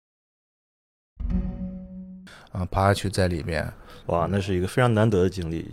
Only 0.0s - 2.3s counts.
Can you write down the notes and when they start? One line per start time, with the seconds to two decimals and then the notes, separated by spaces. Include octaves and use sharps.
1.20 A#3
1.30 F#3
1.40 F#3